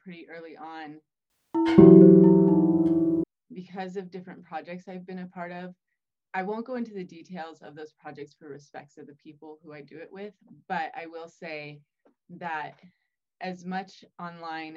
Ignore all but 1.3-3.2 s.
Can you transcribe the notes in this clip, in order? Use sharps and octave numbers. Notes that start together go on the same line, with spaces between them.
E4
E3 F#3 G4
C5
E4
D#4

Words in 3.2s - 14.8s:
because of different projects I've been a part of I won't go into the details of those projects for respects of the people who I do it with, but I will say that as much online